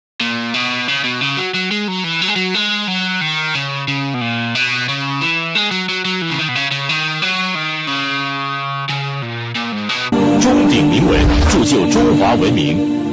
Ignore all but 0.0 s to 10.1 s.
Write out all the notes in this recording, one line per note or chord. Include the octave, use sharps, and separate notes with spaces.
A#2
B2
C#3
B2
C#3
F#3
F#3
G#3
F#3
E3
F#3
G#3
F#3
G#3
F#3
D#3
C#3
C#3
B2
A#2
B2
C#3
E3
G#3
F#3
F#3
F#3
E3
C#3
D#3
B2
C#3
C#3
D#3
F#3
D#3
C#3
C#3
A#2
A#2
G#2
B2